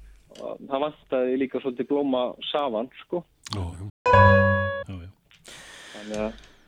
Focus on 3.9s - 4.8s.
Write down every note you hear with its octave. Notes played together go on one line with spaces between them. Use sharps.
B4
G2 C#5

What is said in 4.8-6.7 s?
Já, þannig að